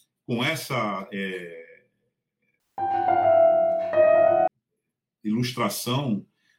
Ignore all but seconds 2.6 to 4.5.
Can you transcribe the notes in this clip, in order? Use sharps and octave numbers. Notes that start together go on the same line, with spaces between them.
G5
F#5
F5
E5
D#5
E5
F5
F#5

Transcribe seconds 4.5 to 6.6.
ilustração